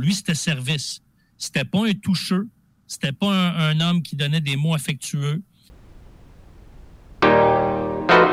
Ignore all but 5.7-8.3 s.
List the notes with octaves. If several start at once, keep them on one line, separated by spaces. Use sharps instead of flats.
D#2 A#2 G3 D#4 G4
F3 A3 D#4 F#4 B4 C5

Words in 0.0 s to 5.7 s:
Lui, c'était service. C'était pas un toucheux. C'était pas un, un homme qui donnait des mots affectueux.